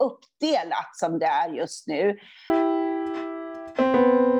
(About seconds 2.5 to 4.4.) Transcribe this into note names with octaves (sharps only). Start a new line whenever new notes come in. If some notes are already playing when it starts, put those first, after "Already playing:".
Already playing: E4 G4
C4
B3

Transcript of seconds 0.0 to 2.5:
uppdelat som det är just nu.